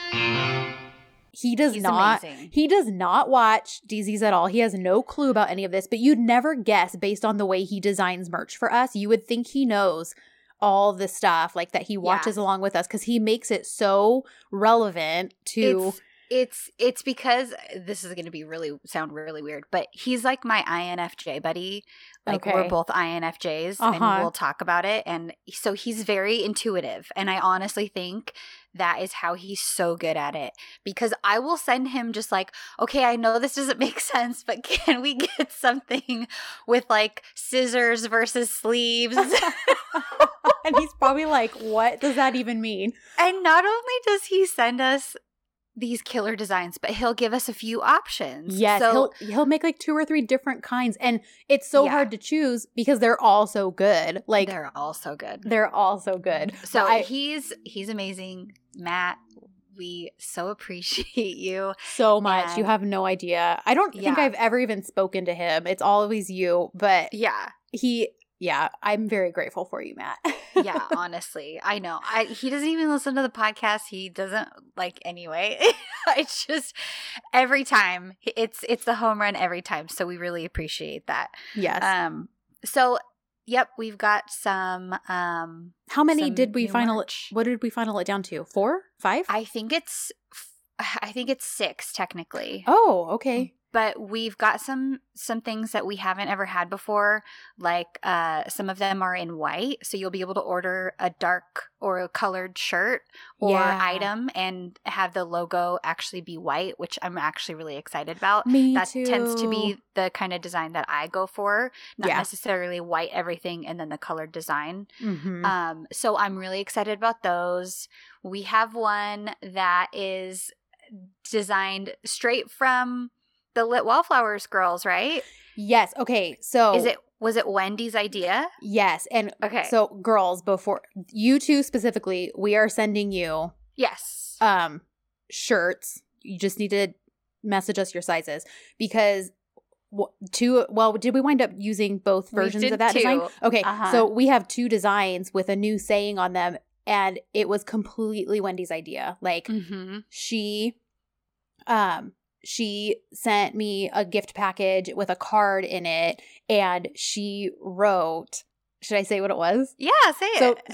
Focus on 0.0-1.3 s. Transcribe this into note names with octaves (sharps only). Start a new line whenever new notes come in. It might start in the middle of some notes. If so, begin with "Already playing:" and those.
Already playing: F4
A#2
C3